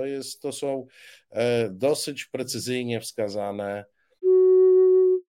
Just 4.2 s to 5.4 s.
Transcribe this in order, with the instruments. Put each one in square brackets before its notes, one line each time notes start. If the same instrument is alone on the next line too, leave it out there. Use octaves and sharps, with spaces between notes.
[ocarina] F#4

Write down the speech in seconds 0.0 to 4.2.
jest, to są e, dosyć precyzyjnie wskazane